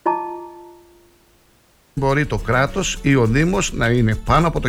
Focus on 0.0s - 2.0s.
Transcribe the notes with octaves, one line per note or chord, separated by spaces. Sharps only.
F4 D#5 A5 A#5 D6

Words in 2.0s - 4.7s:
μπορεί το κράτος ή ο Δήμος να είναι πάνω από το